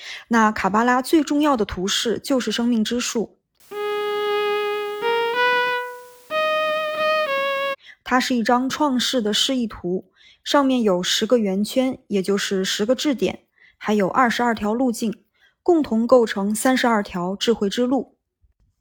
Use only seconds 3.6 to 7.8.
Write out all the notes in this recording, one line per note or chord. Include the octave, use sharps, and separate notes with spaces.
G#4
A#4
B4
D#5
D#5
C#5